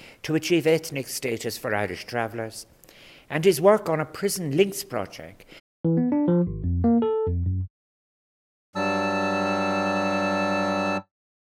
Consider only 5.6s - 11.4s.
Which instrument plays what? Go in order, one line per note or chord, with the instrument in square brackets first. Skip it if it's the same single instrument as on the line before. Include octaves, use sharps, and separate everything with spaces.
[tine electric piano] E3
B3
D4
F3
G#1
F2
A#3
A4
F2
F#2
[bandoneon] G2 F#3 G3 A5 E6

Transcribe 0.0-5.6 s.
to achieve ethnic status for Irish travellers, and his work on a prison links project